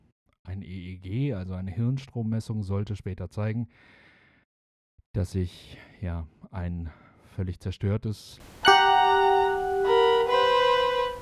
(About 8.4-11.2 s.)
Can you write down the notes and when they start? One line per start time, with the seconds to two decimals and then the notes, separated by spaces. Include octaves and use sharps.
8.65 G4 F#5 A#5 F#6
9.85 A#4 B5
10.28 B4 C5